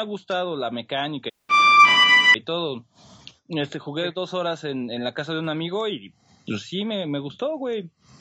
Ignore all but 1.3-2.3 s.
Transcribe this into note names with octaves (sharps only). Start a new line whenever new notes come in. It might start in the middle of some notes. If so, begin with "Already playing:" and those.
D6
B5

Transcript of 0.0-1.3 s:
ha gustado la mecánica